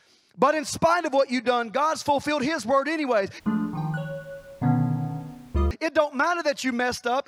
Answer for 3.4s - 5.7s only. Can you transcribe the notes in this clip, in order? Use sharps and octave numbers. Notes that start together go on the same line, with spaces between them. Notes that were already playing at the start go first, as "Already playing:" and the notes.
F3 G#3 A3 D4
D#3 F3 G5
C#5 F#6
B2 D3 D#3 B3 C#4
D2 G3 F4 D#5 D#6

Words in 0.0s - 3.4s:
But in spite of what you've done, God's fulfilled His word anyways.